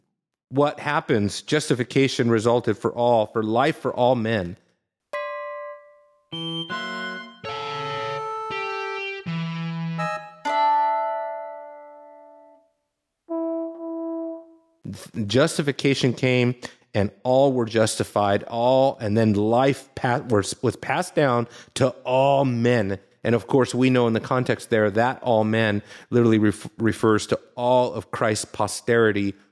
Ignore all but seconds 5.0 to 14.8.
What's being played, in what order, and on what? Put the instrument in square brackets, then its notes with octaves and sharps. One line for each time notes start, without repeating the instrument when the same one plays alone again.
[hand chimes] D5 C6 B6
[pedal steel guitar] E3 [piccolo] G7
[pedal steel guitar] F#3 A#3 E5 [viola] C6 [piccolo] F#6
[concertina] A4 [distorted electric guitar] C#5 F5
[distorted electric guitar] G4
E3
[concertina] D#5 G#5 E6
[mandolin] D4 D5 E5
[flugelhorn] E4
E4